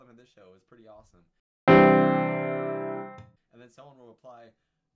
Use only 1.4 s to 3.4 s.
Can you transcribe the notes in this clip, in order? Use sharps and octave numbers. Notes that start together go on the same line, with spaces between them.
C3 E3 G3 C4 D4